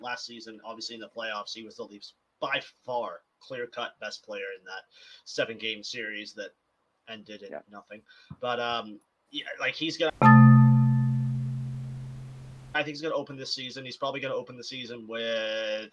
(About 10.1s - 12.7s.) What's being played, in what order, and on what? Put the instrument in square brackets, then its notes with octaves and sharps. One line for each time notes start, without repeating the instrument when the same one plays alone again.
[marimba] C3 A3 A5 D#6 A6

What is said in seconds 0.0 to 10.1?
last season, obviously in the playoffs. He was the Leafs by far clear cut best player in that seven game series that ended in yeah. nothing. But um, yeah, like he's gonna.